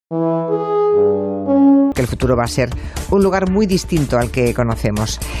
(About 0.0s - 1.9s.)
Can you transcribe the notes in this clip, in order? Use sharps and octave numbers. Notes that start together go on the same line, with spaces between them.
E3
G#4
G2
C#4